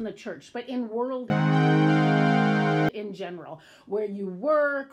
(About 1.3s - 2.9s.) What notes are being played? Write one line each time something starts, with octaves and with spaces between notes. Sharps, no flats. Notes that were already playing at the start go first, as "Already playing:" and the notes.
Already playing: D#3 G#3 C4 F#5
G5
F5
F5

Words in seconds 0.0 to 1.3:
the church, but in world